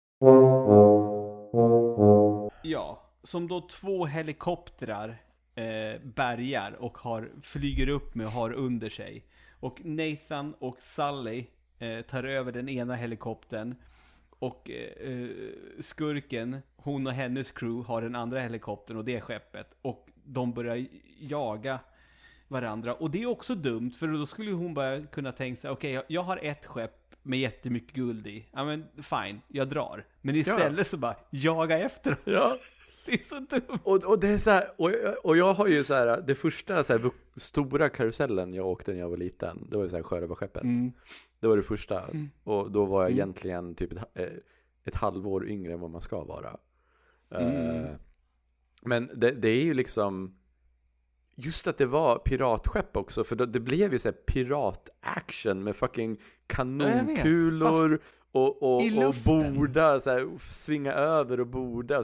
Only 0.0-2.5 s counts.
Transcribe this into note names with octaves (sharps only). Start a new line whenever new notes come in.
C3
G#2
A#2
G#2